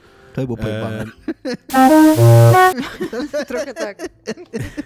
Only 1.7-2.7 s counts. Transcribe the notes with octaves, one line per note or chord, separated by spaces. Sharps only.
C4
D#4
A#2
F#4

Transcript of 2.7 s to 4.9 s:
E, Trochę tak.